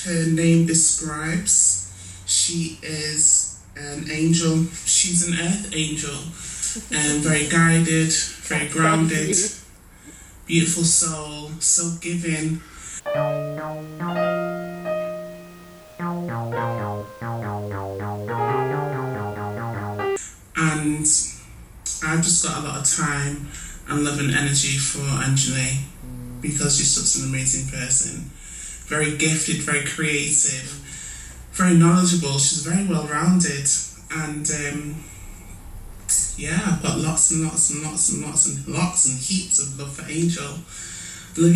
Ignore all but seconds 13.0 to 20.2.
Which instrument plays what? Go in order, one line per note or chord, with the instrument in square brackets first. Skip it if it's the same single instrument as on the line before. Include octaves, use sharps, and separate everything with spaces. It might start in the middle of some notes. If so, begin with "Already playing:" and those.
[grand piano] D5
[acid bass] D3 [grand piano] D#5
[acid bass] D#3
F3
[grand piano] F5
D#5
F5
D#5
[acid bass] F3
A#2
[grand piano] A#4
[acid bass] A#2 [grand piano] C5
[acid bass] G#2
A#2
G#2
G2
G#2
[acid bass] A#2 [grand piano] A#4
[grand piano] G#4
[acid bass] C3 [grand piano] G4
[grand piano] G#4
[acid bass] D3
C3
G#2
G#2
A#2
G2
G#2
[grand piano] G4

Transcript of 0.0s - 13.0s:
her name describes, she is an angel. She's an earth angel, and very guided, very grounded, beautiful soul, so giving,